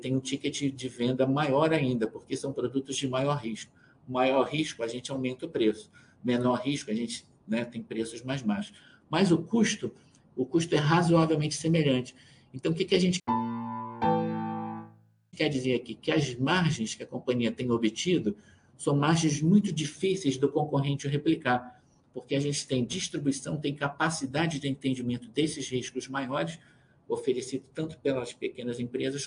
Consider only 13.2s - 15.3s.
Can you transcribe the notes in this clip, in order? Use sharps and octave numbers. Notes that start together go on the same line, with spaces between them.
A#2 A5 B5
A2 E3 G5 A5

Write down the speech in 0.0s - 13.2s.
tem um ticket de venda maior ainda, porque são produtos de maior risco. Maior risco, a gente aumenta o preço. Menor risco, a gente né, tem preços mais baixos. Mas o custo, o custo é razoavelmente semelhante. Então, o que, que a gente